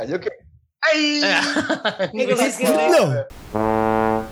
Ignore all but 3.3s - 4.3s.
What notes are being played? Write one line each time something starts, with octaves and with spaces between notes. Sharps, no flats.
A2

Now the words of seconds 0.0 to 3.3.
Olha o que Ai! que não?